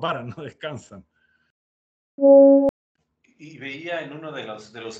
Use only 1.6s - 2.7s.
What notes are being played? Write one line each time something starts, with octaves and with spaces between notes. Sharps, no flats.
C#4